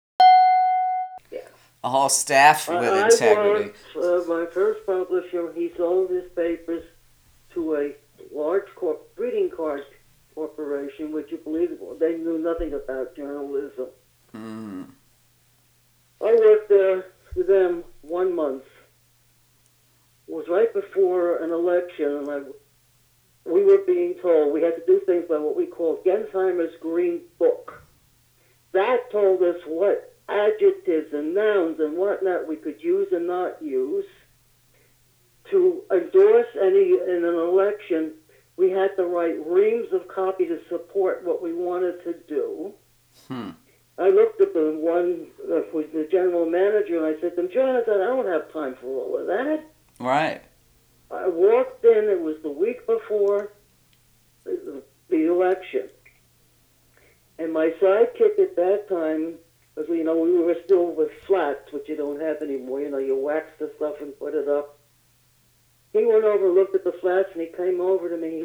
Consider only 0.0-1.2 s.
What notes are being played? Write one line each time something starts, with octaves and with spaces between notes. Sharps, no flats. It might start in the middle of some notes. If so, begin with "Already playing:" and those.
F#5